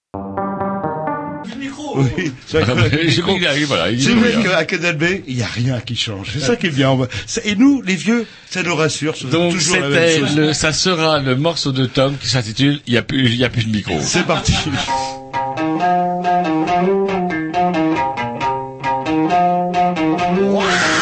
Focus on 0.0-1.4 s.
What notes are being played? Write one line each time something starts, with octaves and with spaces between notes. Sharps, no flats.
G2
G3
G3
D#3
D4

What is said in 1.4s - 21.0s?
Oui, c'est vrai Ah, que- mais j'ai vu qu'il arrive, voilà, il Il n'y a rien qui change. C'est ça qui est bien. Et nous, les vieux, ça nous rassure. Donc c'était le, ça sera le morceau de Tom qui s'intitule Il y a plus, il y a plus de micro. C'est parti.